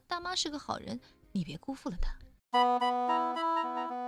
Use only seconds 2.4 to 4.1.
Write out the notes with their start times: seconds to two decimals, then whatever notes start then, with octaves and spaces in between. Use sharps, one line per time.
2.54 B3 B5
2.81 B3 B5
3.08 E4 A#5
3.35 E4 B5
3.56 A#5
3.63 B3
3.77 A#5
3.89 B3